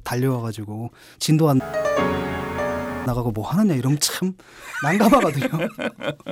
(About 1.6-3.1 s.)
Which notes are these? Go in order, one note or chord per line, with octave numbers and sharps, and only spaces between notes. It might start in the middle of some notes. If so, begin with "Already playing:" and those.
Already playing: D2 C#3 E3
D#5
D5
F1 E2 C#3 F#3 C#5
D5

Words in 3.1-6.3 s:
나가고 뭐 하느냐 이러면 참 난감하거든요.